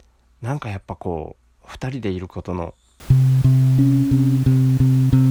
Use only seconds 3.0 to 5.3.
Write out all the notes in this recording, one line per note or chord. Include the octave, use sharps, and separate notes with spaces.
C3
C3
C#4
C3
C3
C3
C3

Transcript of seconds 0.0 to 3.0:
なんかやっぱこう、二人でいることの